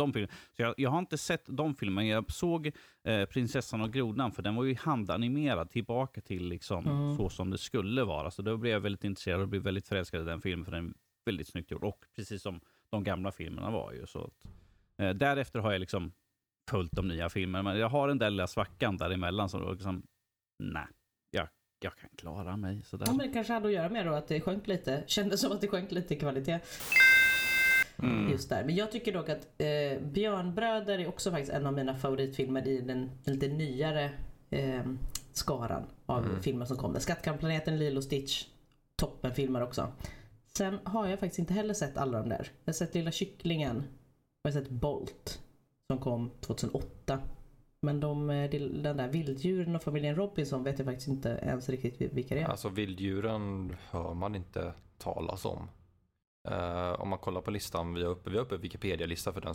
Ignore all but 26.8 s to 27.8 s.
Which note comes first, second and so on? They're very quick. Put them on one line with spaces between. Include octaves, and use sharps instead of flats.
E7 C7 G6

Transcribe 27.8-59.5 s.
Mm. just där. Men jag tycker dock att eh, Björnbröder är också faktiskt en av mina favoritfilmer i den lite nyare eh, skaran av Mm. filmer som kom. Skattkammarplaneten, Lilo Stitch, toppenfilmer också. Sen har jag faktiskt inte heller sett alla de där. Jag har sett Lilla Kycklingen och jag har sett Bolt som kom 2008. Men de, eh, den där vilddjuren och familjen Robinson vet jag faktiskt inte ens riktigt vilka det är. Alltså vilddjuren hör man inte talas om. Uh, om man kollar på listan vi har uppe, vi har uppe Wikipedia-lista för den